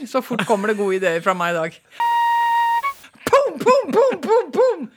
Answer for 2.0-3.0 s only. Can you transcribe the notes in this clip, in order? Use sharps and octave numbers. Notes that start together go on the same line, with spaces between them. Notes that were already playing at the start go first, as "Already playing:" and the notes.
Already playing: A#5
C#6